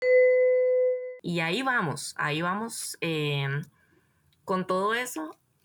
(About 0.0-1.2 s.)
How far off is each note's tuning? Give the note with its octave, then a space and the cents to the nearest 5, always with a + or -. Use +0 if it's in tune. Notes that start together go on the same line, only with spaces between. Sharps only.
B4 +40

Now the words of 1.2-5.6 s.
ahí vamos, ahí vamos eh, con todo eso,